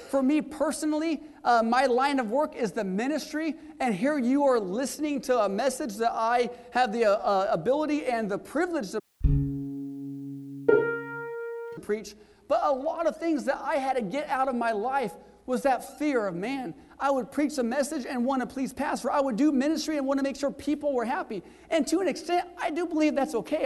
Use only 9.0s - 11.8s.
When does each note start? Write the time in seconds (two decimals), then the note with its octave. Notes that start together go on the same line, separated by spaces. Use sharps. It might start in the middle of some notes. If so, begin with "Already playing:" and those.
9.24 C#3
10.68 A#4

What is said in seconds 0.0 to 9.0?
For me personally, uh, my line of work is the ministry, and here you are listening to a message that I have the uh, uh ability and the privilege to